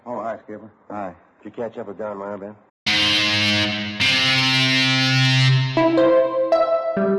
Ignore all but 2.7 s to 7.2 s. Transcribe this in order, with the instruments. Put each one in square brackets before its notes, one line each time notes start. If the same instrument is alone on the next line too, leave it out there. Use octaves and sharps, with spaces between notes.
[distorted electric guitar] G#2
C3
[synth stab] E4
C5
E5
G3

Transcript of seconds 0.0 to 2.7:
Oh, hi, Skipper. Hi. Did you catch up with Don Meyer, Ben?